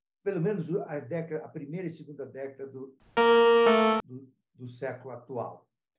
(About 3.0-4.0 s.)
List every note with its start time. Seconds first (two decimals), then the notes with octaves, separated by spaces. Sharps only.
3.17 A#3 A#4
3.66 A3 A4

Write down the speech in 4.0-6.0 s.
do, do século atual.